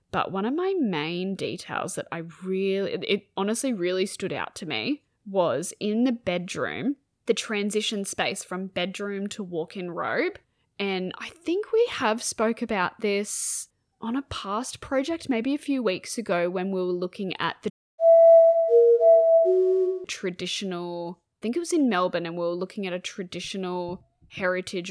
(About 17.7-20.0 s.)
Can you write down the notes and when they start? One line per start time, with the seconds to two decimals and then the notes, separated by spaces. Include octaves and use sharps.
18.00 E5
18.69 A#4
19.00 E5
19.44 F#4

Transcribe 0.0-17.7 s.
But one of my main details that I really it honestly really stood out to me was in the bedroom, the transition space from bedroom to walk-in robe. And I think we have spoke about this on a past project maybe a few weeks ago when we were looking at the